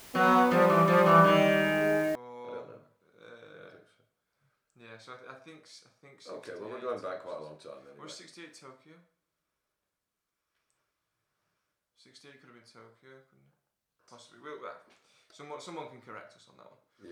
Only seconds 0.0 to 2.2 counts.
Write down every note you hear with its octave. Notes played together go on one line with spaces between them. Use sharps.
F#3 B3
F3 G3
E3
F3
E3
D#3
G#3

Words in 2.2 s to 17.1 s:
I don't know. I Uh, think so. yeah, so I, th- I think s- I think. Okay, well, we're going back quite a long time Or anyway. was 68 Tokyo? 68 could have been Tokyo, couldn't it? Possibly. We'll, well, someone, someone can correct us on that one.